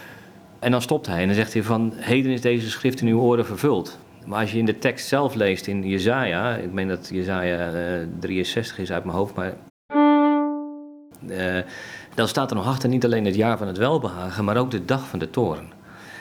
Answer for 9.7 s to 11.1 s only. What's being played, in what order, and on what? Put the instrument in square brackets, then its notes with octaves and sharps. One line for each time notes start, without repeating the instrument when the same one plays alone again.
[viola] D4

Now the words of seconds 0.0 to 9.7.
En dan stopt hij en dan zegt hij van, heden is deze schrift in uw oren vervuld. Maar als je in de tekst zelf leest in Jezaja, ik meen dat Jezaja uh, 63 is uit mijn hoofd, maar